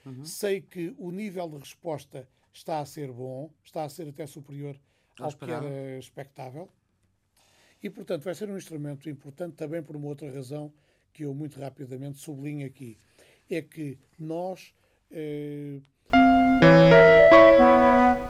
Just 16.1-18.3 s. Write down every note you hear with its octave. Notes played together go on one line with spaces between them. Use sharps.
C4 F5
E3 C#5
A#4 E5
D5
E4 C#5 C#6
B3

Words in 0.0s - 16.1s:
Uhum. Sei que o nível de resposta está a ser bom, está a ser até superior ao que era expectável. E, portanto, vai ser um instrumento importante também por uma outra razão que eu muito rapidamente sublinho aqui. é que nós eh,